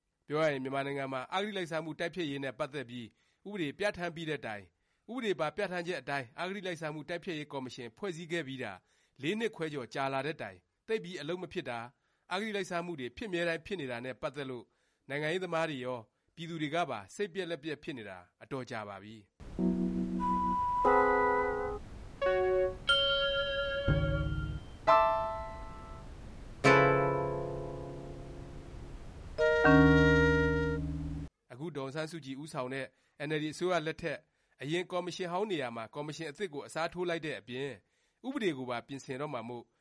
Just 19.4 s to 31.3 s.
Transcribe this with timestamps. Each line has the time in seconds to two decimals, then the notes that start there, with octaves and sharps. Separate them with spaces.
19.59 F#3 B3 E4
20.20 B5
20.85 C4 G#4 B4 C5 F#5 A5
22.22 F#4 C#5
22.89 C#5 F6 G7
23.88 G#1 C#2 D#3
24.87 E5 A5 C6 D6 E6
26.64 C#3 F3 E4 A4 B4
29.38 A#4 D#5
29.64 D2 D#3 C#4